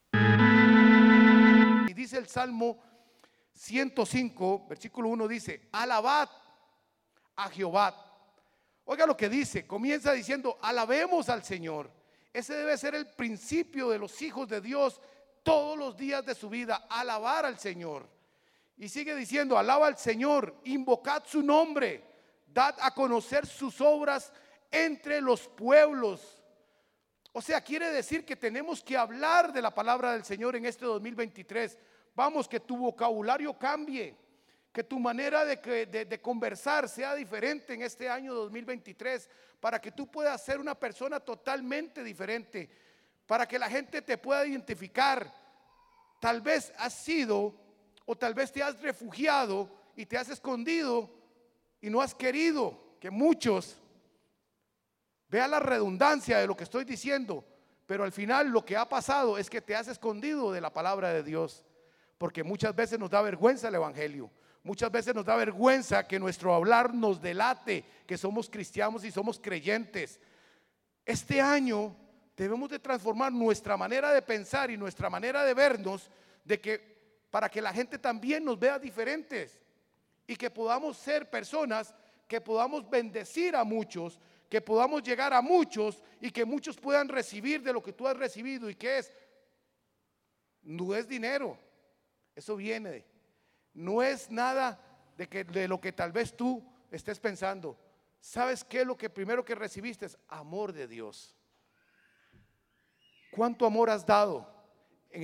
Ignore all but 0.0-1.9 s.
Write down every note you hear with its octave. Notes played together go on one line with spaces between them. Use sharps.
A2 G#3
A3 B3